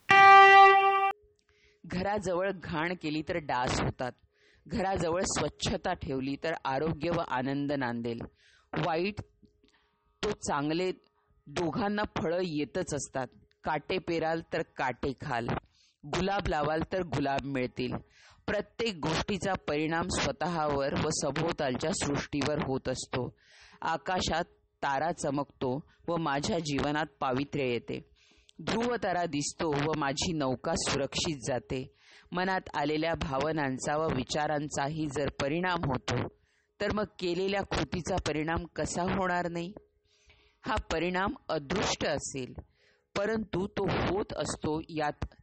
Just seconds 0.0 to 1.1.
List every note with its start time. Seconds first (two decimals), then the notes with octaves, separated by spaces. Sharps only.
0.11 G4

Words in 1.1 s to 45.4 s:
घराजवळ घाण केली तर डास होतात. घराजवळ स्वच्छता ठेवली तर आरोग्य व आनंद नांदेल. वाईट तो चांगले दोघांना फळं येतच असतात. काटे पेराल तर काटे खाल. गुलाब लावाल तर गुलाब मिळतील. प्रत्येक गोष्टीचा परिणाम स्वतःवर व सभोवतालच्या सृष्टीवर होत असतो. आकाशात तारा चमकतो व माझ्या जीवनात पावित्र्य येते. ध्रुव तारा दिसतो व माझी नौका सुरक्षित जाते. मनात आलेल्या भावनांचा व विचारांचाही जर परिणाम होतो तर मग केलेल्या कृतीचा परिणाम कसा होणार नाही? हा परिणाम अदृष्ट असेल परंतु तो होत असतो यात